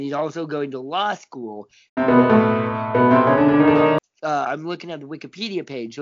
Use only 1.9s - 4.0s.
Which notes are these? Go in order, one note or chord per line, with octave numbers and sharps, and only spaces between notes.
C3 C4
B2 B3
B2 B3
A2 A3
B2 B3
C3 C4
C#3 C#4
D3 D4
D3 D4
D#3 D#4
D3 D4
D#3 D#4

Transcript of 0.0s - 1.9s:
he's also going to law school.